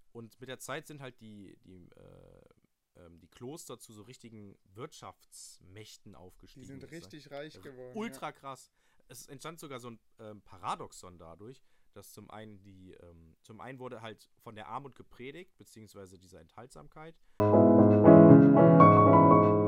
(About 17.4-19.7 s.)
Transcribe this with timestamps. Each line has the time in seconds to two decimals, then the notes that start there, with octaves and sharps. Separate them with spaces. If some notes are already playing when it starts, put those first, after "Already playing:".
Already playing: G#2 B5
17.53 G#3 B3 E4
17.78 G#2
18.04 E3 G#3 C#4 E4
18.29 C#3
18.54 E3 C#4 E4
18.80 G#2 C#6
18.97 C#6
19.05 E3 C#4 E4
19.13 B5
19.31 G#2 C#6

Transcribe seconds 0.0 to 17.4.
und mit der Zeit sind halt die, die, äh, ähm, die Kloster zu so richtigen Wirtschaftsmächten Die aufgestiegen. sind sozusagen. richtig reich geworden. Ultra krass. Es entstand sogar so ein ähm, Paradoxon dadurch, dass zum einen die, ähm, zum einen wurde halt von der Armut gepredigt, beziehungsweise dieser Enthaltsamkeit.